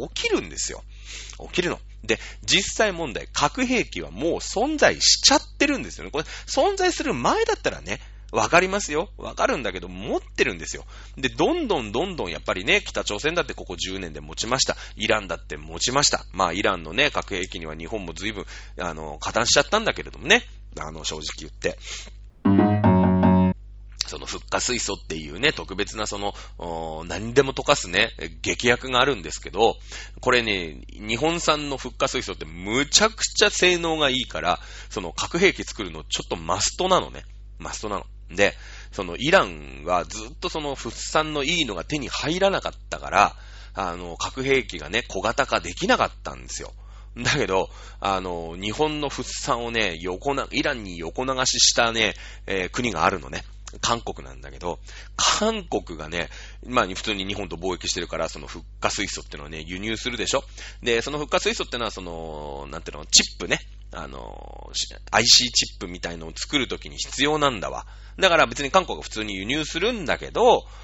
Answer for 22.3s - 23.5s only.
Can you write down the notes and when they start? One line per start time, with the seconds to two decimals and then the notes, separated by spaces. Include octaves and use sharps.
22.45 G2
22.58 G#2
22.84 F#2
23.03 F#2
23.23 F#2